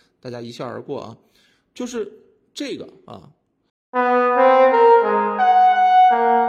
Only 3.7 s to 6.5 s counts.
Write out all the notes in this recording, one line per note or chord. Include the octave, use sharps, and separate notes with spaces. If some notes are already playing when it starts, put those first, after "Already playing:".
B3
C4
A#4
G#3
F#5
F#5
A#3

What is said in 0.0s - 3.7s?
大家一笑而过啊。就是这个啊，